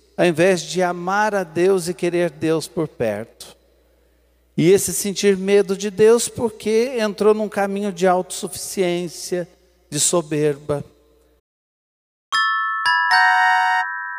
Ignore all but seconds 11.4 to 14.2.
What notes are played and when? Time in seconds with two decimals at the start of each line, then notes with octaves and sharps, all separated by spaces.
12.32 C#6 E6 A6
12.86 B5 G#6 A6
13.11 F#5 A#5 G6 A#6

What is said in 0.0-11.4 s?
ao invés de amar a Deus e querer Deus por perto. E esse sentir medo de Deus porque entrou num caminho de autossuficiência, de soberba.